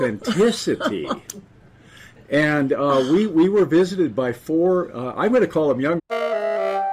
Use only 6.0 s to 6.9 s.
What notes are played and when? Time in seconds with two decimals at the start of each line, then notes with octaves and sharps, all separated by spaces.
6.10 A#3 E5
6.20 D#5
6.29 E5
6.34 G#3
6.41 E5
6.57 G3
6.73 G5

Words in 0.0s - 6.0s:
of authenticity. And uh, we, we were visited by four, uh, I'm going to call them young